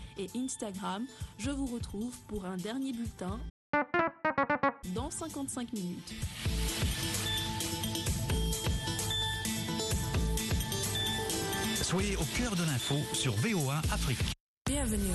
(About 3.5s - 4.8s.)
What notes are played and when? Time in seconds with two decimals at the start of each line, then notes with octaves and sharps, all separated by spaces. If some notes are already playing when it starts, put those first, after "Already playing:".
3.73 D4
3.94 F4
3.99 E4
4.25 D#4
4.38 C#4
4.50 D4
4.63 C#4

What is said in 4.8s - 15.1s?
dans 55 minutes. Soyez au cœur de l'info sur VOA Afrique. Bienvenue